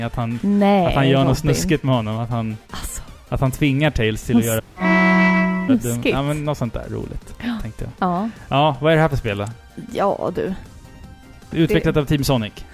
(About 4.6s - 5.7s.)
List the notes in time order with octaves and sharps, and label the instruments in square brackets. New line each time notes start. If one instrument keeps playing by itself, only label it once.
[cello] F#3 E4